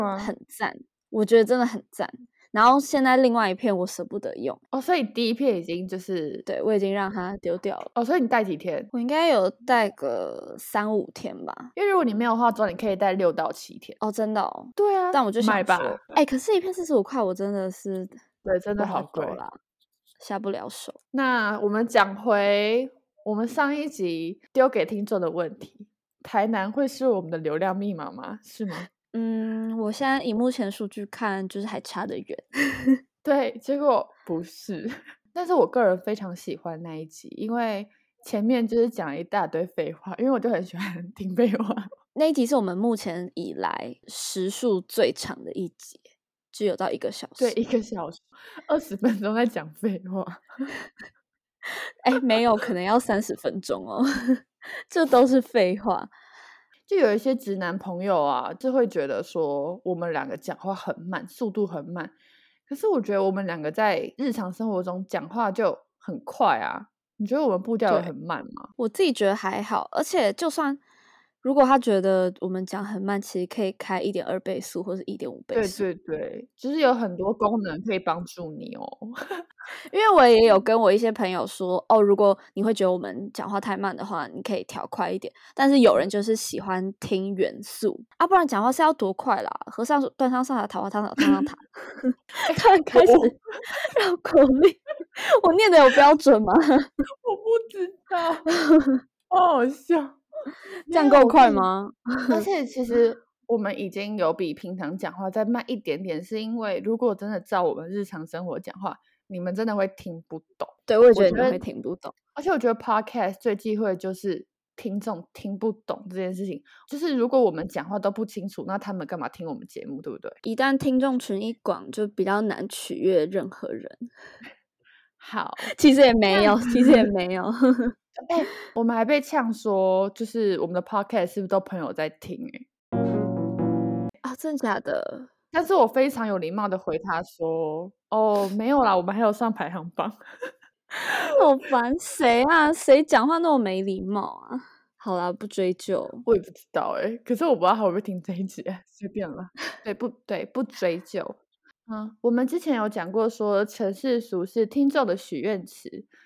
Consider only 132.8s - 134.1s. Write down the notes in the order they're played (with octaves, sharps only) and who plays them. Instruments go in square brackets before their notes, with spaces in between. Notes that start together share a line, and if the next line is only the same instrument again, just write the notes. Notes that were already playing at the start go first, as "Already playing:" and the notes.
[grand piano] A#2 F#3 C#4 [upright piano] A#3
[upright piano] G#3
E3
[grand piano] A#2 F#3 C#4 [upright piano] E3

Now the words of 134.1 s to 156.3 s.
啊，真的假的？但是我非常有礼貌的回他说：“哦，没有啦，我们还有上排行榜。好烦，谁啊？谁讲话那么没礼貌啊？好啦，不追究。”我也不知道哎、可是我不知道他会不会听这一集， 随便了。对，不对，不追究。嗯，我们之前有讲过说城市俗是听众的许愿池，